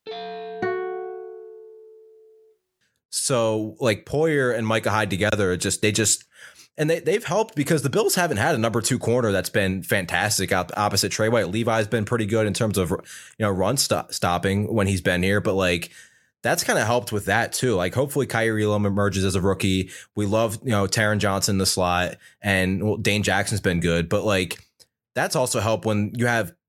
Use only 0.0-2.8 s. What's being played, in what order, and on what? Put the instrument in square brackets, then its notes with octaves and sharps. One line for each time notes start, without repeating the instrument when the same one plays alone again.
[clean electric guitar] A4 F5
[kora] F#4